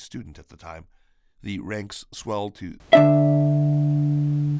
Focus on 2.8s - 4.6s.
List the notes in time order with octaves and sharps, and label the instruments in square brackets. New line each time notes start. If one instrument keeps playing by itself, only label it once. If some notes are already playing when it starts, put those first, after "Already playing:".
[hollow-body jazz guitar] D3 D4 E5